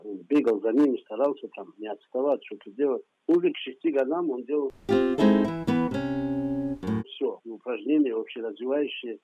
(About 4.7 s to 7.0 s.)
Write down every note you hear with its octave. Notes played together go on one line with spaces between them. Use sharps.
C4 F4 G4
G#3 C4 D#4 E4 G#4 A4
E3 E4
E3 B3 B4
C3 C#4
F#2 A2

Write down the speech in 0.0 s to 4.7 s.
Он бегал за ними, старался там не отставать, что-то делать. Уже к шести годам он делал